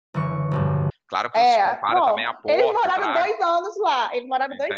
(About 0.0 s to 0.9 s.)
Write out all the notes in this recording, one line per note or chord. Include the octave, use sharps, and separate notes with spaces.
F#1 D3 E3 C#6
F1 B1 G2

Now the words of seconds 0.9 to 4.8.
Claro que é, se compara bom, também a Porto. Eles moraram dois anos lá, eles moraram Entendeu?